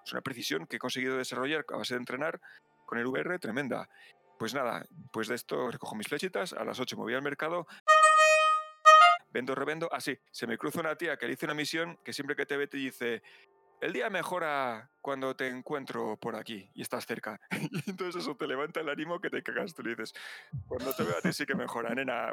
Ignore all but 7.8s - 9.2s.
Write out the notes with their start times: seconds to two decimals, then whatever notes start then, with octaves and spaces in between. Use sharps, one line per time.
7.88 D#5
8.02 D#5
8.15 D#5
8.86 D#5
9.01 F5